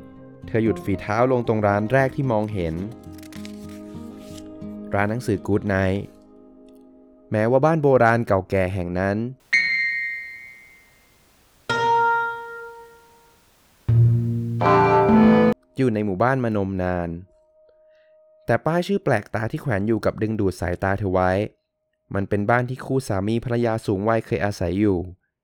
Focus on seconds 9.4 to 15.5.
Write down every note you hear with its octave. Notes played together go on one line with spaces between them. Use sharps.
A#6 C7 C#7
A#4
A#2
F2 D3 G4
E3 A3 B3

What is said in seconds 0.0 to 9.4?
เธอหยุดฝีเท้าลงตรงร้านแรกที่มองเห็นร้านหนังสือกู๊ดไนท์แม้ว่าบ้านโบราณเก่าแก่แห่งนั้น